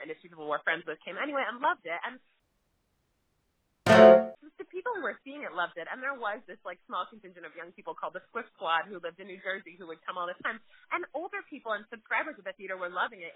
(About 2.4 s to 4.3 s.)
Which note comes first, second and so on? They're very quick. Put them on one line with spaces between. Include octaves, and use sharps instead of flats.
F3 A3 F#3